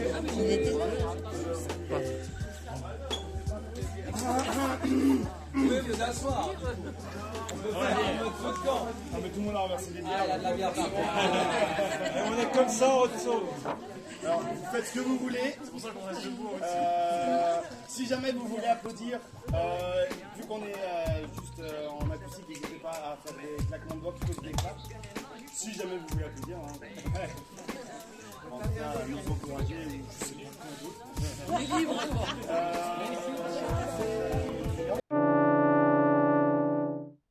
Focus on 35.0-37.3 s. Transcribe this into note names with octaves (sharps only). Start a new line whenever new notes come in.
C#3 E3 D4